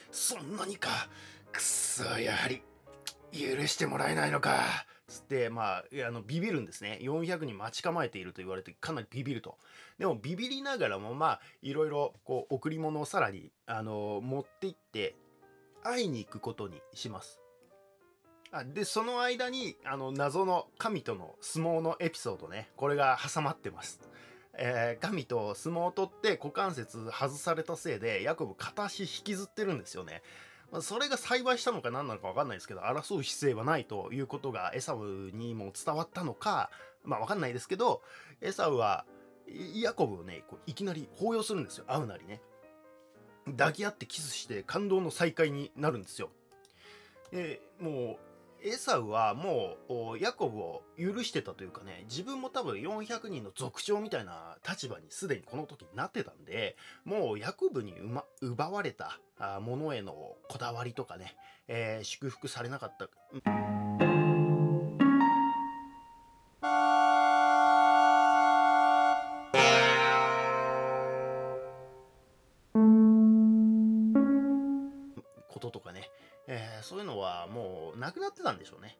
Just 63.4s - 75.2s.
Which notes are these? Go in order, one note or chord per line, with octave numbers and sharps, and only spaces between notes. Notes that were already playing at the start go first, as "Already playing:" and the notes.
G#2
D3 D#3 G#3 F4 C5
C#4
A#5
D4 F5 F#5 C#6
C3 A#3
A3
C#4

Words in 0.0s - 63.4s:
そんなにか。くそ、やはり、許してもらえないのか。つって、まあ、あの、ビビるんですね。400人待ち構えていると言われて、かなりビビると。でも、ビビりながらも、まあ、いろいろ、こう、贈り物をさらに、あの、持って行って、会いに行くことにします。あで、その間に、あの、謎の神との相撲のエピソードね、これが挟まってます。えー、神と相撲を取って股関節外されたせいで、ヤコブ片足引きずってるんですよね。まあ、それが栽培したのか何なのか分かんないですけど、争う姿勢はないということがエサウにも伝わったのか、まあ分かんないですけど、エサウは、ヤコブをね、こういきなり抱擁するんですよ。会うなりね。抱き合ってキスして感動の再会になるんですよ。で、もう、エサウはも うヤコブを許してたというかね、自分も多分400人の族長みたいな立場にすでにこの時になってたんで、もうヤコブに、ま、奪われた ものへのこだわりとかね、えー、祝福されなかった